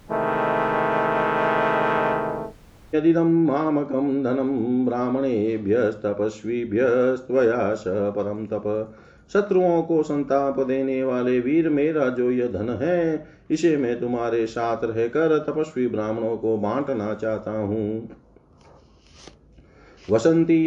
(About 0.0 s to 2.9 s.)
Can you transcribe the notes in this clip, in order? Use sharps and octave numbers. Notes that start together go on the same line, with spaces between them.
C3 D#3 E3 G#3 A3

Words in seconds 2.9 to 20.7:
यदिदं मामकं धनं ब्राह्मणेभ्यस्तपस्वीभ्यस्त्वया स परम तप। शत्रुओं को संताप देने वाले वीर मेरा जो यह धन है, इसे मैं तुम्हारे साथ रहकर तपस्वी ब्राह्मणों को बांटना चाहता हूँ। वसन्ति